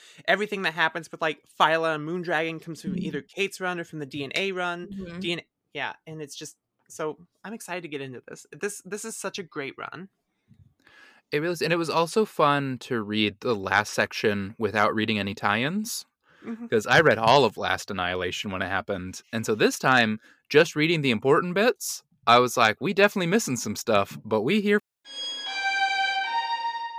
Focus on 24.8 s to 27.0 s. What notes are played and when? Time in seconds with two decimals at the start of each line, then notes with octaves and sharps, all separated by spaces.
25.07 G#6
25.48 G5
26.26 A#5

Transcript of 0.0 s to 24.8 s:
everything that happens with like Phyla and Moondragon comes from Mhm. either Cates' run or from the DNA run. Mhm. DNA, yeah, and it's just so I'm excited to get into this. This this is such a great run. It was, and it was also fun to read the last section without reading any tie-ins mm-hmm. because I read all of Last Annihilation when it happened, and so this time, just reading the important bits, I was like, we definitely missing some stuff, but we here